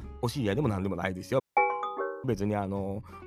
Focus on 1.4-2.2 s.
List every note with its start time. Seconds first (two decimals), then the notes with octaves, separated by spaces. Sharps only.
1.57 E4 G4 B4 G#5
1.70 C6
1.83 D#6
1.97 D#4 G4 A#4 C#5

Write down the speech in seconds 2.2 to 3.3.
別にあの、